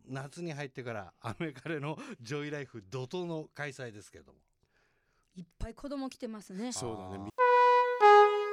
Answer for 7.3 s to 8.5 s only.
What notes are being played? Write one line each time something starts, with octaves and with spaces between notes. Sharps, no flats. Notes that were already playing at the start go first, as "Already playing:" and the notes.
B4
G#4